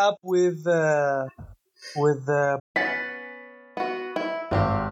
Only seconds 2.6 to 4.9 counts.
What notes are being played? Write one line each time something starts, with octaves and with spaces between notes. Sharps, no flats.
B3 C#4 F#5 A6 B6
B3 F#4
E4
G#1 G3 C4 G4